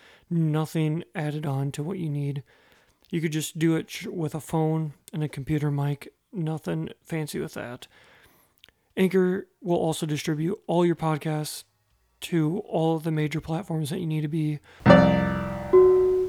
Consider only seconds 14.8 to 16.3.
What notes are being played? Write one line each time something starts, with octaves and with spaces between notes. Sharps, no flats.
C2 F2 D5
F#4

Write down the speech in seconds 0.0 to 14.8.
Nothing added on to what you need. You could just do it with a phone and a computer mic. Nothing fancy with that. Anchor will also distribute all your podcasts to all of the major platforms that you need to be